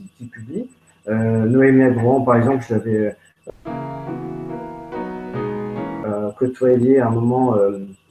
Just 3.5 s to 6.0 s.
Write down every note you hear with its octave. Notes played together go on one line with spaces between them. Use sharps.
C#3 E3 A#3 E4
C#3 E3 B3 F#4
A#3 E4 B4
F#3 B3 D#4 F#4 B4
B2 G#3 B3 D#4 G#4
E3 A#3 C#4